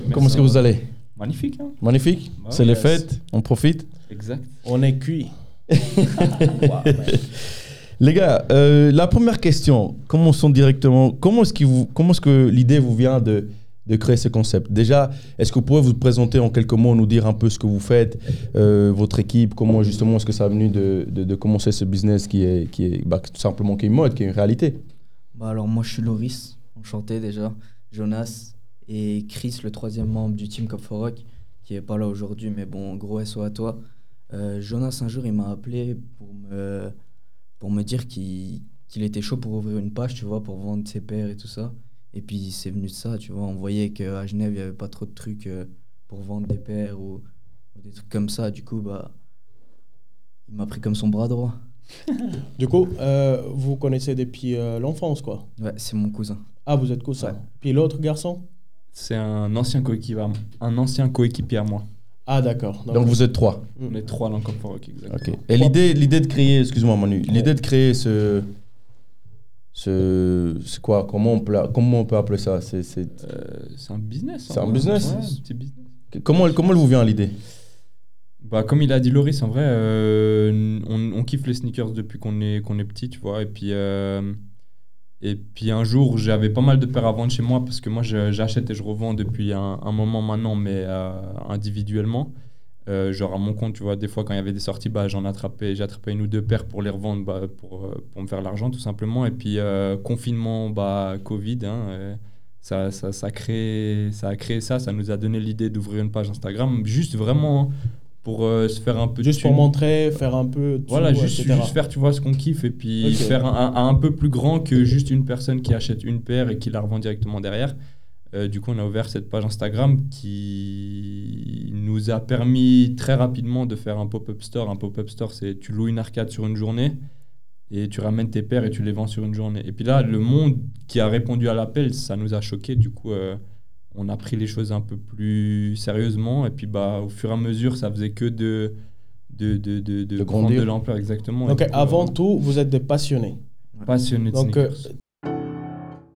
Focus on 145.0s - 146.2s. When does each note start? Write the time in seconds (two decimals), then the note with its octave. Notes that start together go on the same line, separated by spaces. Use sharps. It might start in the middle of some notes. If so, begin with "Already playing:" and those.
145.23 A1 E2 G2 C3 A4 F#5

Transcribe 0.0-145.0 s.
Comment est-ce que vous allez? Magnifique, hein? Magnifique. Bah C'est les fêtes, on profite. Exact. va On est cuit. Wow. Les gars, euh, la première question, commençons directement. Comment est-ce, comment est-ce que l'idée vous vient de, de créer ce concept Déjà, est-ce que vous pouvez vous présenter en quelques mots, nous dire un peu ce que vous faites, euh, votre équipe, comment justement est-ce que ça a venu de, commencer ce business qui est, qui est bah, tout simplement qui est une mode, qui est une réalité? Bah alors moi je suis Loris, enchanté déjà, Jonas et Chris, le troisième membre du team Cop for Rock, qui est pas là aujourd'hui, mais bon, gros SO à toi. Euh, Jonas un jour il m'a appelé pour me, dire qu'il qu'il était chaud pour ouvrir une page, tu vois, pour vendre ses paires et tout ça. Et puis c'est venu de ça, tu vois, on voyait qu'à Genève il y avait pas trop de trucs euh, pour vendre des paires ou, ou des trucs comme ça, du coup bah il m'a pris comme son bras droit. Du coup, euh, vous connaissez depuis euh, l'enfance quoi Ouais, c'est mon cousin. Ah, vous êtes cousin. Ouais. Puis l'autre garçon? C'est un ancien coéquipier, à- un ancien coéquipier à moi. Ah, d'accord. Donc vous êtes trois. On est trois dans le Camp exactement. Ok. Et l'idée, l'idée de créer, excuse-moi Manu, l'idée de créer ce, c'est quoi Comment on peut, comment on peut appeler ça? C'est, c'est- Euh, c'est un business. C'est en un business? Ouais, un petit business. comment, elle- comment elle vous vient l'idée? Bah, comme il a dit Loris, en vrai, euh, on, on kiffe les sneakers depuis qu'on est, qu'on est petit, tu vois. Et puis, euh, et puis un jour, j'avais pas mal de paires à vendre chez moi parce que moi, j'achète et je revends depuis un, un moment maintenant, mais euh, individuellement. Euh, genre à mon compte, tu vois, des fois quand il y avait des sorties, bah, j'en attrapais, j'attrapais une ou deux paires pour les revendre, bah, pour, euh, pour me faire l'argent tout simplement. Et puis euh, confinement, bah, Covid, hein, ça, ça, ça, crée, ça a créé ça, ça nous a donné l'idée d'ouvrir une page Instagram, juste vraiment pour euh, se faire un peu de Juste pour montrer, faire un peu. de Voilà, sous, juste, juste faire, tu vois, ce qu'on kiffe et puis faire un, un- un peu plus grand que juste une personne qui achète une paire et qui la revend directement derrière. Euh, du coup, on a ouvert cette page Instagram qui nous a permis très rapidement de faire un pop-up store. Un pop-up store, c'est tu loues une arcade sur une journée et tu ramènes tes paires et tu les vends sur une journée. Et puis là, le monde qui a répondu à l'appel, ça nous a choqué. Du coup, euh, on a pris les choses un peu plus sérieusement. Et puis, bah, au fur et à mesure, ça faisait que de de, de, de, de De prendre de l'ampleur, exactement. Donc, avant euh, tout, vous êtes des passionnés. Passionné de Donc, euh, sneakers.